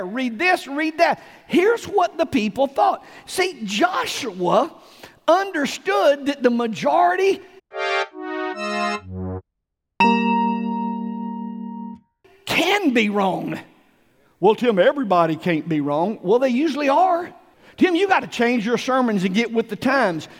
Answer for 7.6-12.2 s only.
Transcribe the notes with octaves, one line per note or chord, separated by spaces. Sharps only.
G4 A4 C#5 D#5 F5 G5
D#4 F#4
G#3 F4 D#5 E6
F#2
G3 A#3 A#5 E7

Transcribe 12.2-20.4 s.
can be wrong. Well, Tim, everybody can't be wrong. Well, they usually are. Tim, you got to change your sermons and get with the times.